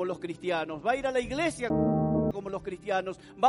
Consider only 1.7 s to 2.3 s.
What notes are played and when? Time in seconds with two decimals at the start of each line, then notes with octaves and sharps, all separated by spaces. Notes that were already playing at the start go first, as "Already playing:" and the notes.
Already playing: D#2 D#3 A3 D#4
1.85 D#2
2.14 A3 D#4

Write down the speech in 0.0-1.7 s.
los cristianos, va a ir a la iglesia